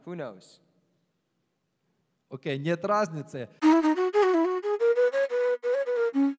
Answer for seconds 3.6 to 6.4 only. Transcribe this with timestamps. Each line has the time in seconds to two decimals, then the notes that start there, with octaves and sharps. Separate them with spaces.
3.63 D#4
3.72 E4
3.83 D#4
3.96 F#4
4.14 G#4
4.23 F#4
4.34 E4
4.45 F#4
4.63 G#4
4.80 A#4
4.96 B4
5.13 C#5
5.30 B4
5.63 B4
5.74 C#5
5.86 B4
5.96 A#4
6.14 C#4